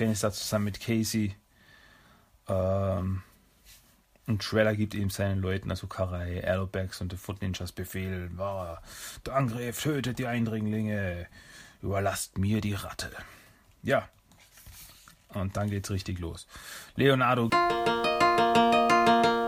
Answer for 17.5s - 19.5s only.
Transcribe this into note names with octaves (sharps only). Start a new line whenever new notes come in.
F4
A#3
A#3
D#5
F4
A#3
A#3
D#5
F4
A#3
A#3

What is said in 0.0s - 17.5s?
Fenster zusammen mit Casey. Ähm, und Shredder gibt ihm seinen Leuten, also Karai, Aerobags und die Foot Ninjas Befehl, oh, der Angriff tötet die Eindringlinge, überlasst mir die Ratte. Ja. Und dann geht's richtig los. Leonardo